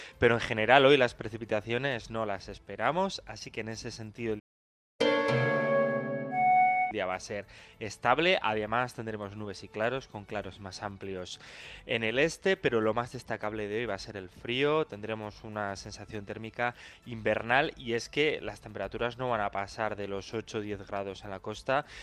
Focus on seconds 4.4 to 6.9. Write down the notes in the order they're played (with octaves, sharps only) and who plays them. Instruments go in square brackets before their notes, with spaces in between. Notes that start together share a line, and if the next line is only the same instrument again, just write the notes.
[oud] D4 A#4 C5 [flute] C#5
[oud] D2 C3 A#3
[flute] F#5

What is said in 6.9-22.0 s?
día va a ser estable. Además tendremos nubes y claros con claros más amplios en el este, pero lo más destacable de hoy va a ser el frío. Tendremos una sensación térmica invernal y es que las temperaturas no van a pasar de los 8-10 grados en la costa